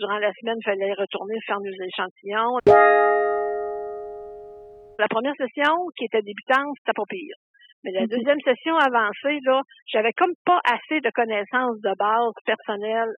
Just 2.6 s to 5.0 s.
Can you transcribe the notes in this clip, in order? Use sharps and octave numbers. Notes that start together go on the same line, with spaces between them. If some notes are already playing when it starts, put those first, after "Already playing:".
G#4 D#5 F5